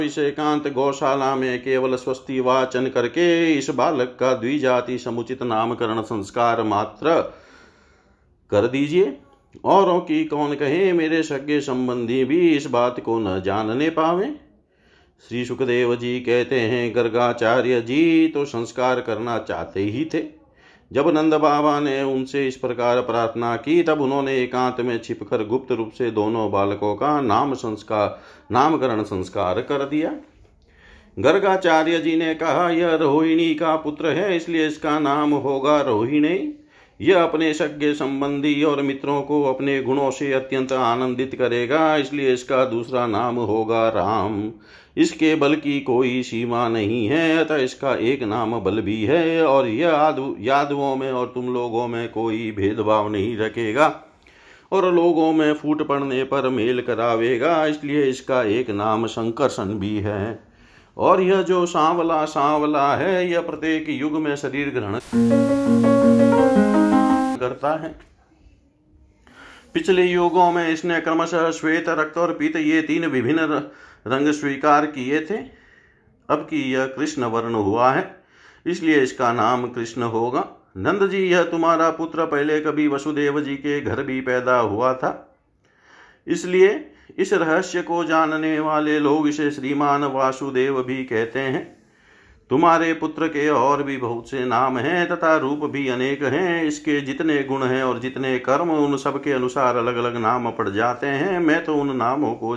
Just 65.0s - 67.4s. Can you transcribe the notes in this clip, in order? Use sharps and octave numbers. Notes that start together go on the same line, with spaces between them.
A#2
C#4
C#4
A#2
C#4 C#5
A#2
C#4
A#4
C4 C5
G#3
D#4
C4
C4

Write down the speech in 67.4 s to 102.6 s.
करता है। पिछले युगों में इसने क्रमशः श्वेत रक्त और पीत ये तीन विभिन्न रंग स्वीकार किए थे। अब की यह कृष्ण वर्ण हुआ है, इसलिए इसका नाम कृष्ण होगा। नंद जी यह तुम्हारा पुत्र पहले कभी वसुदेव जी के घर भी पैदा हुआ था। इसलिए इस रहस्य को जानने वाले लोग इसे श्रीमान वासुदेव भी कहते हैं। तुम्हारे पुत्र के और भी बहुत से नाम हैं, तथा रूप भी अनेक हैं। इसके जितने गुण हैं और जितने कर्म, उन सब के अनुसार अलग अलग नाम पड़ जाते हैं। मैं तो उन नामों को